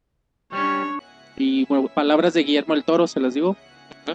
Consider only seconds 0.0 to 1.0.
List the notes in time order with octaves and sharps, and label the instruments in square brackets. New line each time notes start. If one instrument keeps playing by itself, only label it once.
[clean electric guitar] G3 C#4 [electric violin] D4 C#5